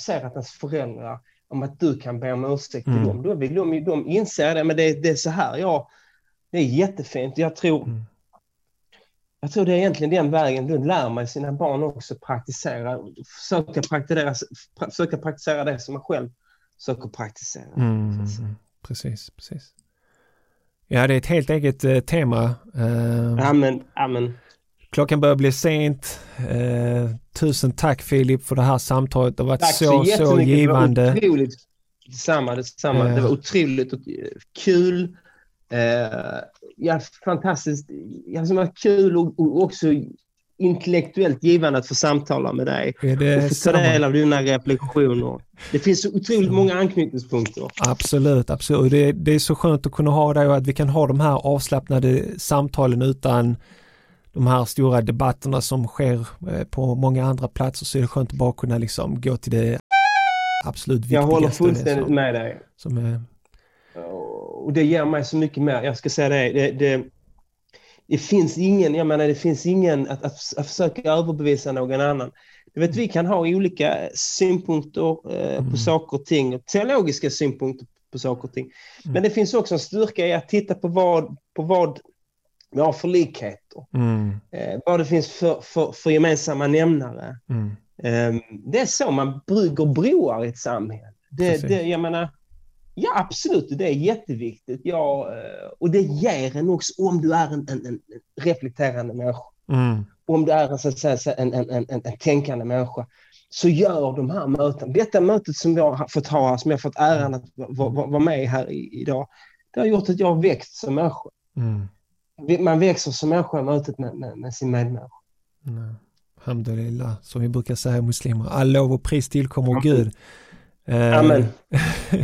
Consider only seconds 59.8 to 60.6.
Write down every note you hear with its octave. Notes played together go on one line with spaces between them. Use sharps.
G5
G#5
G5
F#5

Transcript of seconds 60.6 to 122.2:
absolut Jag viktigaste. håller det fullständigt som, med dig. som är, Och det ger mig så mycket mer. Jag ska säga det. Det, det, det finns ingen, jag menar det finns ingen att, att, att försöka överbevisa någon annan. Du vet, vi kan ha olika synpunkter eh, Mm. på saker och ting, teologiska synpunkter på saker och ting. Mm. Men det finns också en styrka i att titta på vad, på vad vi har för likheter. mm, Eh, vad det finns för, för, för gemensamma nämnare. Eh, det är så man brygger broar i ett samhälle. Det, det, jag menar, ja absolut, det är jätteviktigt. Ja, eh, och det ger en också, om du är en, en, en reflekterande människa, mm, om du är en, så att säga, en, en, en, en, tänkande människa, så gör de här mötena, detta mötet som jag har fått ha, som jag fått äran att vara vara- vara med här i, idag, det har gjort att jag har växt som människa. mm. Man växer som människa i mötet med, med, med sin medmänniska. Nej. Alhamdulillah, som vi brukar säga muslimer. All lov och pris tillkommer Amen. Gud. Eh, Amen.